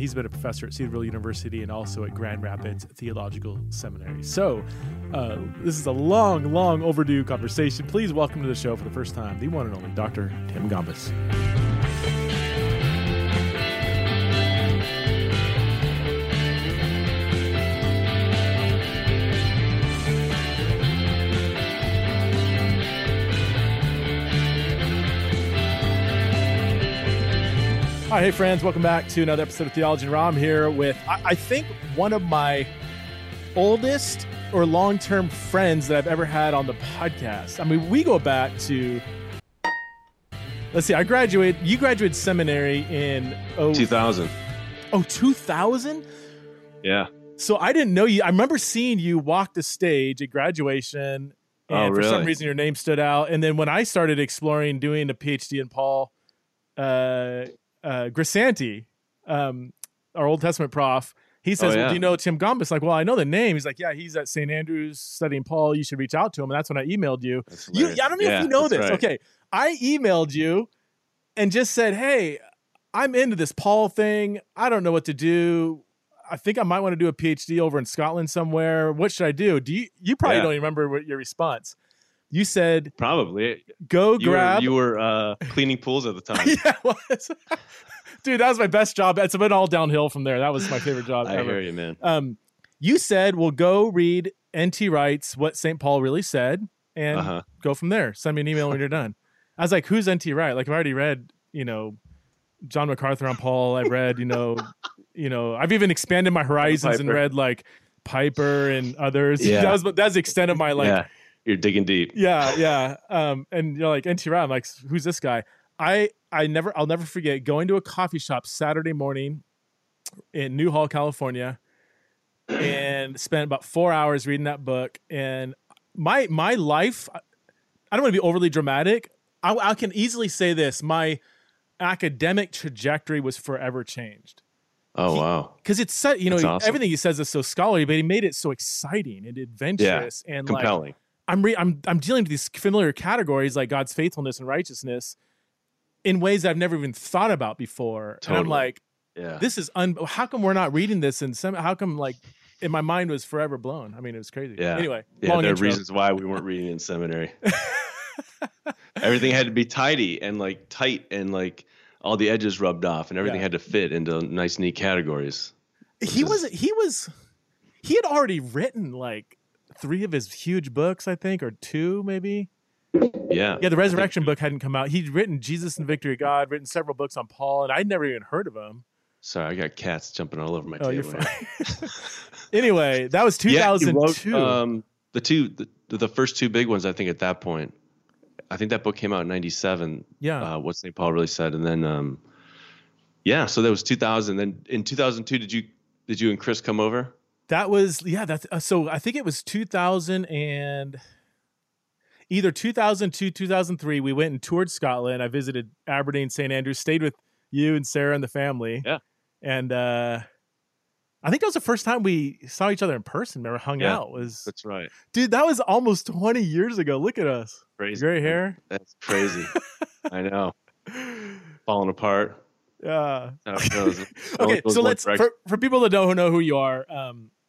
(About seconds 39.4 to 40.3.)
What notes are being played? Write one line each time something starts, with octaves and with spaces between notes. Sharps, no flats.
A#5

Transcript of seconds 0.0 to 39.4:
He's been a professor at Cedarville University and also at Grand Rapids Theological Seminary. So, uh, this is a long, long overdue conversation. Please welcome to the show for the first time the one and only Dr. Tim Gombis. Hi, hey friends, welcome back to another episode of Theology and. I'm here with, I, I think, one of my oldest or long-term friends that I've ever had on the podcast. I mean, we go back to,